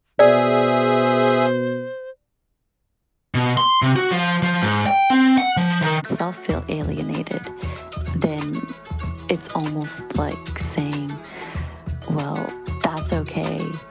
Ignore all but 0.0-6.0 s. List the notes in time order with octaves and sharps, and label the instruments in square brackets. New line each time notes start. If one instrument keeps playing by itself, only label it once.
[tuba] B2 [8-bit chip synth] G#4 E5 [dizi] C5 [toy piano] D5
[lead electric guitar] B2
C6
C3
F#4
F3
F3
G#2
G5
C4
F#5
F3
D#3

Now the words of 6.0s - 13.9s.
Making your own self feel alienated, then it's almost like saying, well, that's okay